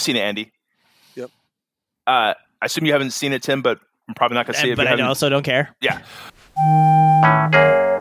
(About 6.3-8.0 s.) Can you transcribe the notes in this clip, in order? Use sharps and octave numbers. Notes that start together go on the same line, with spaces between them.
D#3 G5
A2 E3 C#4
F#2 A#3 G#4 C#5